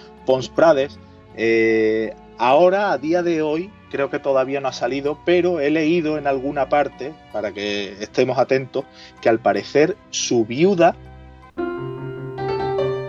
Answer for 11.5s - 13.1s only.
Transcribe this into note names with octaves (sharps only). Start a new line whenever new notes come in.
C4 F4
C3
C3
C3
C3 G4
A4
C3 G4
C3 D5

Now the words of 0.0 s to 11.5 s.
Pons Prades. Eh, ahora, a día de hoy, creo que todavía no ha salido, pero he leído en alguna parte, para que estemos atentos, que al parecer su viuda